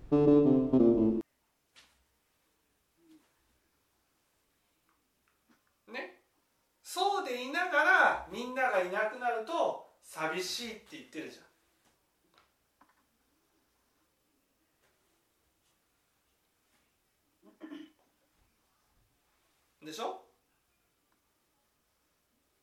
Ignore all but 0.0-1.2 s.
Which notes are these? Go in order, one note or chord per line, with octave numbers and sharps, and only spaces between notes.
D3
D3
C3
C3
A#2
A2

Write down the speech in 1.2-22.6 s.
け。ね。そうでいながらみんながいなくなると寂しいって言ってるじゃん。でしょ？